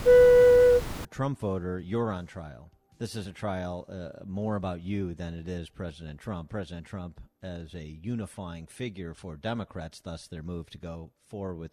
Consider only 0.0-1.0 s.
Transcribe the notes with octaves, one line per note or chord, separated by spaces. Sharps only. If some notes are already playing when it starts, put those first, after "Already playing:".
B4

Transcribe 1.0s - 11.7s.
a Trump voter, you're on trial this is a trial uh, more about you than it is President Trump. President Trump as a unifying figure for Democrats, thus their move to go forward with